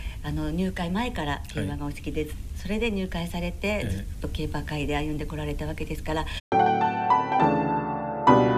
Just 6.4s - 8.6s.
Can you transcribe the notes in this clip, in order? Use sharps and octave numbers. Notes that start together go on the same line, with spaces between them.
A2 F#3 A3 G5
F#5
G5
A5
B5
G5
D2 C#3 E3 A3 D4 A5
C#2 B2 G3 D4 B5